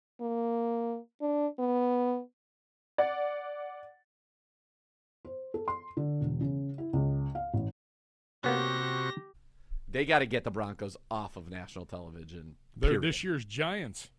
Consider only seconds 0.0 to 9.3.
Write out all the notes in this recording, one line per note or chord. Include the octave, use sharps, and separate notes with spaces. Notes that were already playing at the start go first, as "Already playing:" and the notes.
A#3
D4
B3
D5 F#5
C5
A4
C6
D3
E1
C#3
E4
C#2
F5
A1
C3 A#3 B3 C#4 F#4 G4 C#6 A#6